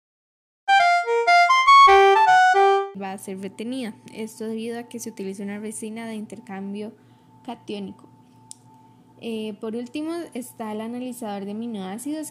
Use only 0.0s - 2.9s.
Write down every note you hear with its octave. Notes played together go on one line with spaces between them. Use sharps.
G5
F5
A#4
F5
C6
C#6
G4
A5
F#5
G4